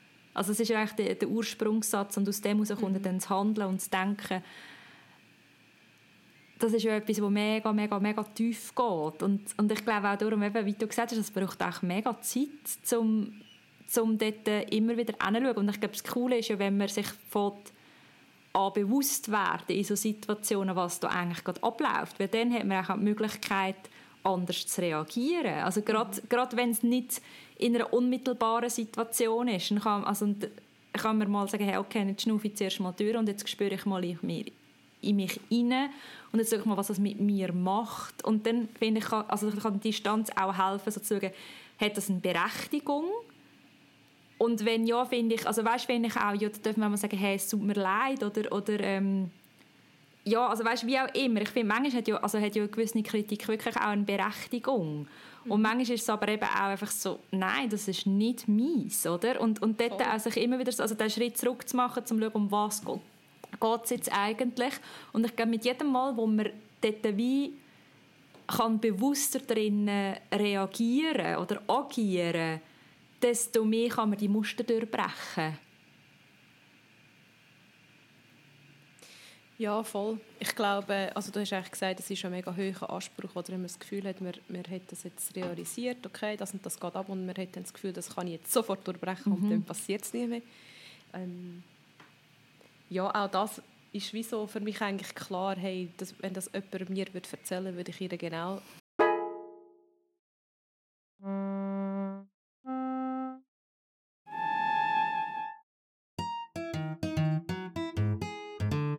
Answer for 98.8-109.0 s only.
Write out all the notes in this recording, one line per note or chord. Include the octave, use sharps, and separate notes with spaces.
F4 G#4 A4 D#5 G#5 B5
G3
C4
G#5 A5
A#5
E4
D#3
D#4
D#3
F#3
E4
G#2
G#4
G#2
D3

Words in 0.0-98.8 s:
Also es ist eigentlich der, der Ursprungssatz und aus dem heraus kommt mhm. dann das Handeln und das Denken. Das ist ja etwas, das mega, mega, mega tief geht. Und, und ich glaube auch darum, eben, wie du gesagt hast, es braucht auch mega Zeit, um um dort immer wieder hinzuschauen. Und ich glaube, das Coole ist ja, wenn man sich von bewusst werden in so Situationen, was da eigentlich gerade abläuft. Weil dann hat man auch die Möglichkeit, anders zu reagieren. Also gerade, mhm. gerade wenn es nicht in einer unmittelbaren Situation ist, dann kann, also, kann man mal sagen, hey, okay, jetzt schnaufe ich zuerst mal durch und jetzt spüre ich mal in, mir, in mich rein und jetzt sage ich mal, was das mit mir macht. Und dann finde ich, also kann die Distanz auch helfen, so zu sagen, hat das eine Berechtigung? Und wenn ja, finde ich, also weißt, wenn ich auch, ja, da dürfen wir mal sagen, hey, es tut mir leid oder, oder ähm, ja, also weißt, wie auch immer. Ich finde, manchmal hat ja, also hat ja eine gewisse Kritik wirklich auch eine Berechtigung. Mhm. Und manchmal ist es aber eben auch einfach so, nein, das ist nicht meins, oder? Und, und dort oh. auch sich immer wieder, also den Schritt zurück zu machen, um zu schauen, um was geht es jetzt eigentlich. Und ich glaube, mit jedem Mal, wo man dort wie kann bewusster drin reagieren oder agieren desto mehr kann man die Muster durchbrechen. Ja, voll. Ich glaube, also du hast eigentlich gesagt, es ist ein mega hoher Anspruch, oder wenn man das Gefühl hat, man, man hat das jetzt realisiert, okay, das und das geht ab und man hat dann das Gefühl, das kann ich jetzt sofort durchbrechen mhm. und dann passiert es nicht mehr. Ähm, ja, auch das ist wie so für mich eigentlich klar, hey, dass, wenn das jemand mir würde erzählen würde, würde ich ihr genau